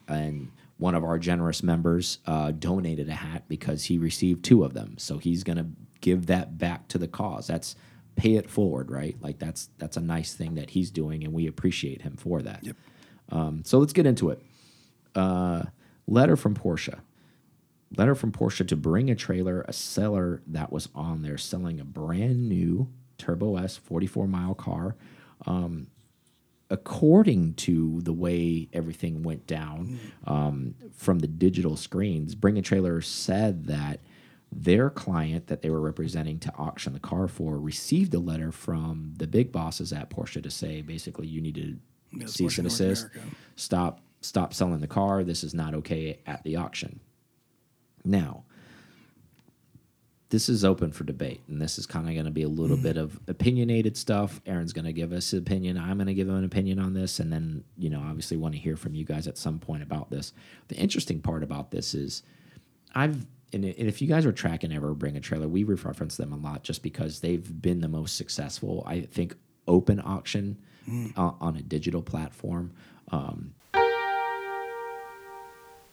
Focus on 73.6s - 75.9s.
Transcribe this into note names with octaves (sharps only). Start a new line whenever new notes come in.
G4 A#4